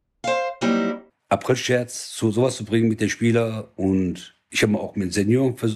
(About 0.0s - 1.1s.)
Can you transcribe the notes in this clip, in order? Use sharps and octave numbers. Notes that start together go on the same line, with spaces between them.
C5 F5
F#3 G3 A#3 C4 D#4 E4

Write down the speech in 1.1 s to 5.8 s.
Aprilscherz zu sowas zu bringen mit den Spielern. Und ich habe mal auch mit Senioren